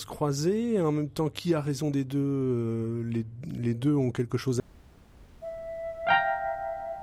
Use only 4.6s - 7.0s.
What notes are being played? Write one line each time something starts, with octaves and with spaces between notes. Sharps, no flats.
E5
F5 G5 A#5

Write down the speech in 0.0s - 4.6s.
se croiser. En même temps, qui a raison des deux les, les deux ont quelque chose